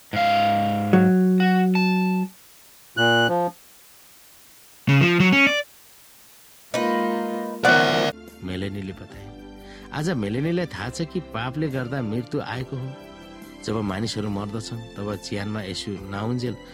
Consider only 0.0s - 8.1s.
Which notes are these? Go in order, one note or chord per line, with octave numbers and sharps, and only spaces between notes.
G#2 F5
F#3
F#4
A5
A#2 F#6
F3
C#3
F3
F#3
C#4
D5
G#3 A#3 D#4 F4 B4
D#3 F3 F#3 B3 D5 E5 F#5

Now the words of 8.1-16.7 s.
मेलेनीले बताए। आज मेलेनीलाई थाहा छ कि पापले गर्दा मृत्यु आएको हो। जब मानिसहरू मर्दछन् तब चियानमा यसु नाउन्जेल